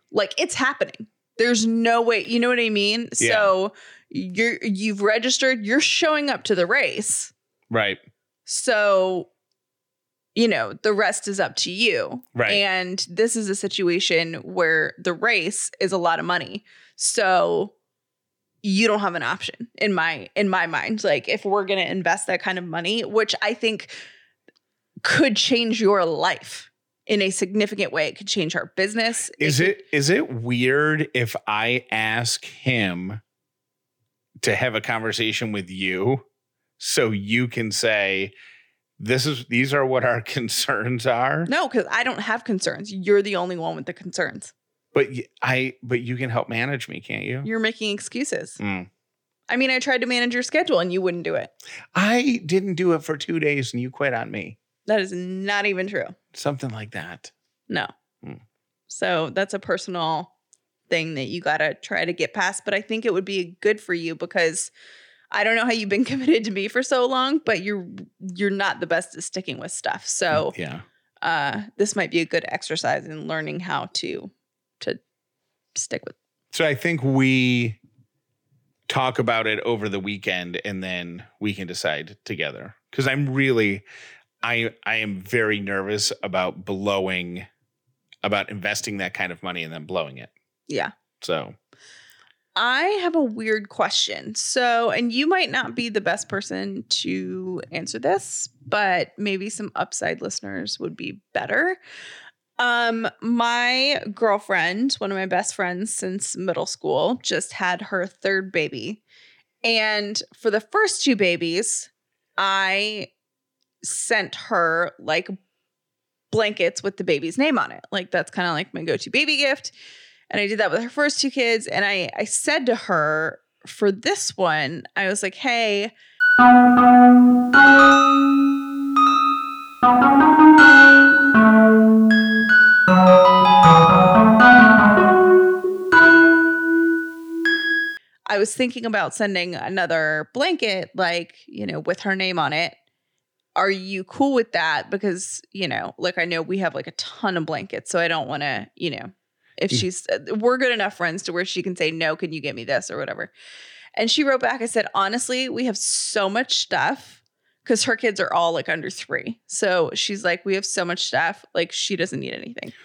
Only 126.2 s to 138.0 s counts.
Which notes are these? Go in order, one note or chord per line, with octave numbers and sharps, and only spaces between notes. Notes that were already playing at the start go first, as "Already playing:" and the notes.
Already playing: F#6
B3
B3
C#4 F#6
E6
D#6
E6
D#6
E6
B3
C#4
D#4
D#4
C#4 F#6
E6
F#6
A3
G#6
F#6
F#3 E6
D#6
B5
G#5
E3 D#6
F#3
A3
B3 F#6
A3
G#3
F#4
E4 F#6
G#6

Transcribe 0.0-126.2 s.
like it's happening. There's no way, you know what I mean? Yeah. So you're you've registered, you're showing up to the race. Right. So you know, the rest is up to you. Right. And this is a situation where the race is a lot of money. So you don't have an option in my in my mind. Like if we're going to invest that kind of money, which I think could change your life in a significant way. It could change our business. Is it, it is it weird if I ask him to have a conversation with you so you can say this is these are what our concerns are? No, cuz I don't have concerns. You're the only one with the concerns. But I but you can help manage me, can't you? You're making excuses. Mm. I mean, I tried to manage your schedule and you wouldn't do it. I didn't do it for 2 days and you quit on me. That is not even true. Something like that. No. Hmm. So that's a personal thing that you got to try to get past. But I think it would be good for you because I don't know how you've been committed to me for so long, but you're you're not the best at sticking with stuff. So yeah, uh, this might be a good exercise in learning how to to stick with. So I think we talk about it over the weekend and then we can decide together because I'm really I I am very nervous about blowing about investing that kind of money and then blowing it. Yeah. So I have a weird question. So, and you might not be the best person to answer this, but maybe some upside listeners would be better. Um, my girlfriend, one of my best friends since middle school, just had her third baby. And for the first two babies, I sent her like blankets with the baby's name on it. Like that's kind of like my go-to baby gift. And I did that with her first two kids. And I I said to her for this one, I was like, hey,